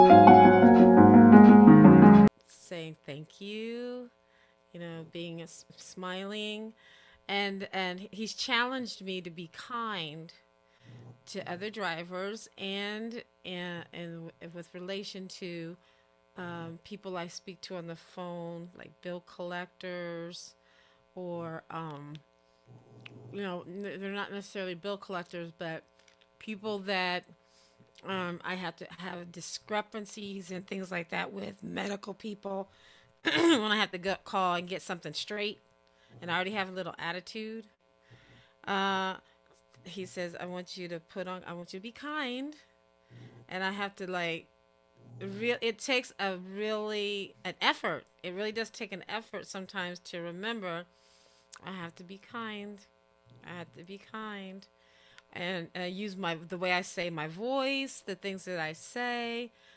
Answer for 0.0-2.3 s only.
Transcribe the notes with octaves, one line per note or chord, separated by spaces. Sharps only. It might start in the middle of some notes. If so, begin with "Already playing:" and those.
Already playing: F#3 G#5
G#2 F5
F#3 F#5
F#3 G#5
A#3
F#3
G#2
A#3
G#3
G#3
D#3
F#2
G#3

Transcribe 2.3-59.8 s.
saying thank you, you know, being a, smiling, and and he's challenged me to be kind to other drivers and and, and with relation to um, people I speak to on the phone, like bill collectors, or um, you know, they're not necessarily bill collectors, but people that um, I have to have discrepancies and things like that with medical people when I have to go call and get something straight, and I already have a little attitude. Uh, he says, "I want you to put on. I want you to be kind," and I have to like. Real, it takes a really an effort. It really does take an effort sometimes to remember. I have to be kind. I have to be kind and uh, use my the way I say my voice, the things that I say,